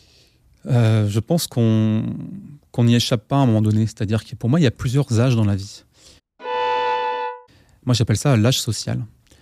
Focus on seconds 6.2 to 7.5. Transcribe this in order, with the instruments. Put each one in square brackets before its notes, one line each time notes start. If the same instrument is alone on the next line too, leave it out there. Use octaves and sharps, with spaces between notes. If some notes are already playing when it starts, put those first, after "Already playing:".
[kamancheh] B4 A5